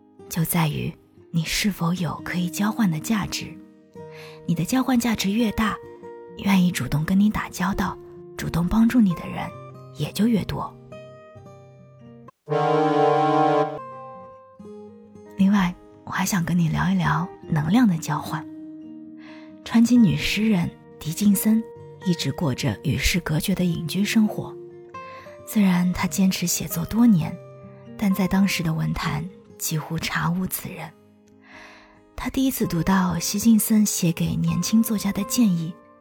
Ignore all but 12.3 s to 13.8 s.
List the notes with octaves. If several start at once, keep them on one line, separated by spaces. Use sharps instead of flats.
D3 D#3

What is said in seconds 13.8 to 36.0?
另外，我还想跟你聊一聊能量的交换。传奇女诗人狄金森一直过着与世隔绝的隐居生活，虽然她坚持写作多年，但在当时的文坛几乎查无此人。他第一次读到希金森写给年轻作家的建议，